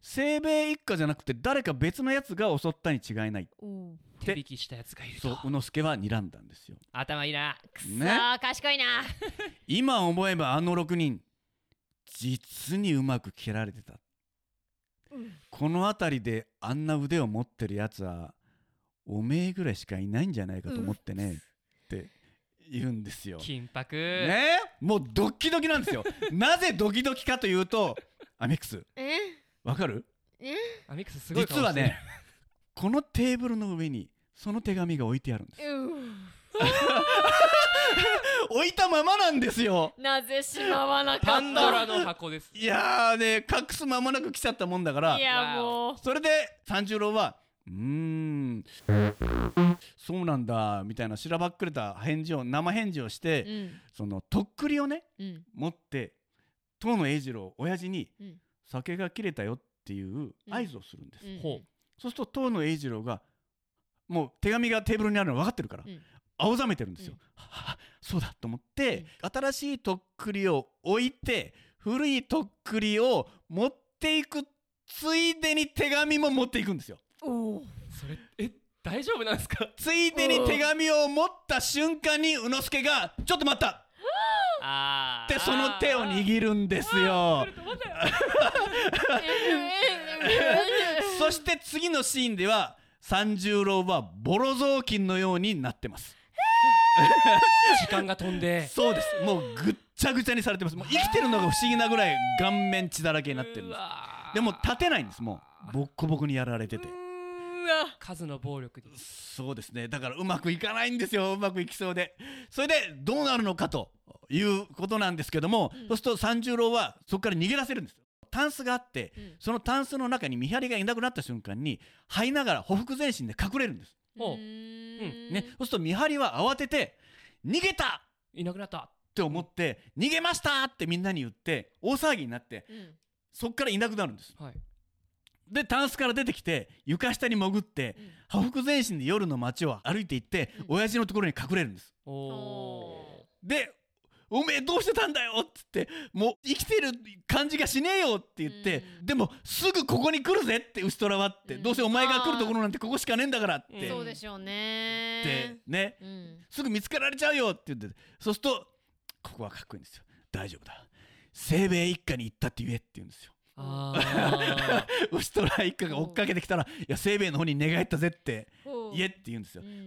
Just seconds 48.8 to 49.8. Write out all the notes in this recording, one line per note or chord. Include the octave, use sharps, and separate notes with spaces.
G#2
A#1
F3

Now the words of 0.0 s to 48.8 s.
清兵衛一家じゃなくて誰か別のやつが襲ったに違いない。おう。手引きしたやつがいるそうと宇之助は睨んだんですよ。頭いいな。くそね。ー賢いな。今思えばあの6人 実にうまく蹴られてた、この辺りであんな腕を持ってるやつはおめえぐらいしかいないんじゃないかと思ってね、って言うんですよ。金箔。ね？もうドッキドキなんですよ。なぜドキドキかというとアメックス。え？わかる？え？アミックスすごい実はねこのテーブルの上にその手紙が置いてあるんです。うん置いたままなんですよ。なぜしまわなかパったンドラの？箱ですいやーね隠す間もなく来ちゃったもんだからいやもう。それで三十郎はうーん